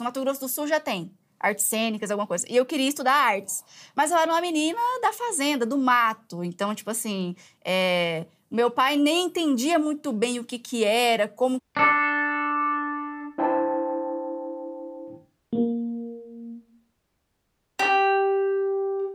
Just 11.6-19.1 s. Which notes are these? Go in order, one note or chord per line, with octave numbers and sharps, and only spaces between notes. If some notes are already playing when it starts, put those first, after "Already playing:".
D4 A4
D4 E4 C5 G5 A5
A#3
G4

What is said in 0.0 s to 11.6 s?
No Mato Grosso do Sul já tem. Artes cênicas, alguma coisa. E eu queria estudar artes. Mas eu era uma menina da fazenda, do mato. Então, tipo assim, é, meu pai nem entendia muito bem o que que era, como